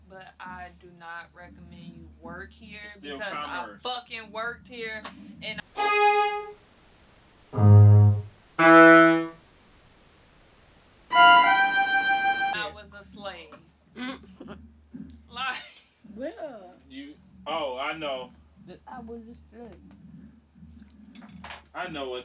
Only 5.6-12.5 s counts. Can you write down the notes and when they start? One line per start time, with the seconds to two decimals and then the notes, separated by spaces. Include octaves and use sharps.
5.78 G#4
7.53 G#2
8.59 E3
11.12 F5 B5
11.47 G5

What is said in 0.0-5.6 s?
but I do not recommend you work here It's because commerce. I fucking worked here and